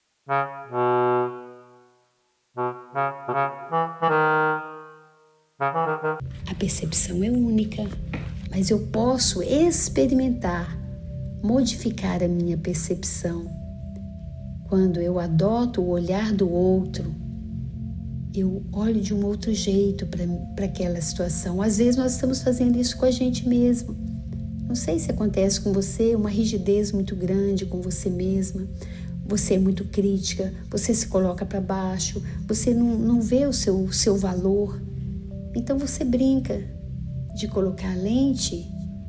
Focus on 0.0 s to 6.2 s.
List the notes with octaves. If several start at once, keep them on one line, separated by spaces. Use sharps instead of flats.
C#3
B2
B2
C#3
B2
C#3
E3
E3
D#3
C#3
E3
D#3
D#3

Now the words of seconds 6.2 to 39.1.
a percepção é única, mas eu posso experimentar modificar a minha percepção. Quando eu adoto o olhar do outro, eu olho de um outro jeito para aquela situação. Às vezes nós estamos fazendo isso com a gente mesmo. Não sei se acontece com você uma rigidez muito grande com você mesma. Você é muito crítica, você se coloca para baixo, você não, não vê o seu, o seu valor. Então você brinca de colocar a lente